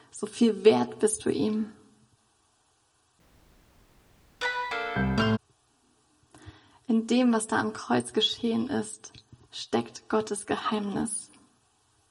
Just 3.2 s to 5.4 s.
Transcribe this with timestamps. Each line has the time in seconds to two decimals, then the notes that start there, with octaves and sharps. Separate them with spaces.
4.41 B4 A#5 B5
4.71 A#3 D4 A4
4.96 C2 G6
5.18 A2 C6 F6 G6 F7